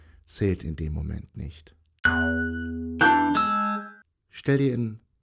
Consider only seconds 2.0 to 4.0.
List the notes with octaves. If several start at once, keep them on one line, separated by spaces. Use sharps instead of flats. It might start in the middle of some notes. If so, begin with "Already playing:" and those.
E2 F#6
E3 D4 A5 F#6 G6
G#3 E6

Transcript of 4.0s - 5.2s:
Stell dir in